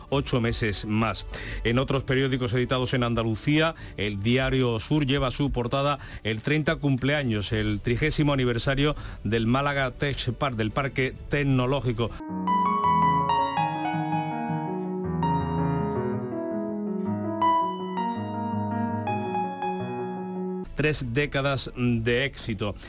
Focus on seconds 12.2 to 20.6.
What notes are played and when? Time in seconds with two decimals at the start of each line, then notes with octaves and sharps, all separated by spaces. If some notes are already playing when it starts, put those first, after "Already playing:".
Already playing: D#4
12.28 F#2
12.47 G#3 B5
12.65 G#3 C#6
12.84 E2 B5
13.02 C#3 B5
13.21 C#4
13.29 A#5
13.39 C#4
13.57 D#3 G#5
13.75 D#4
13.85 F#5
13.93 D#3
14.12 D#3 G#5
14.31 A#3
14.49 D#3
14.67 F#3
14.85 F#3
15.04 E2
15.22 C#3 A#5
15.40 E2
15.58 C#3
15.77 G#3
15.95 B2
16.14 B2
16.31 E4
16.51 G#3
16.69 G#3
16.86 F#3
17.05 G#2
17.24 E4
17.42 E4 B5
17.61 F#3
17.79 F#3
17.97 A#3 A#5
18.15 G#2
18.34 A#3
18.52 G#2
18.71 A#3
18.89 G#2
19.07 B2 G#5
19.25 F#3
19.34 G#5
19.44 C#4
19.62 F#3 G#5
19.80 B2
19.98 F#3
20.17 F#3
20.35 F#3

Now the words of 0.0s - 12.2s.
ocho meses más. En otros periódicos editados en Andalucía, el diario Sur lleva su portada el 30 cumpleaños, el trigésimo aniversario del Málaga Tech Park, del Parque Tecnológico.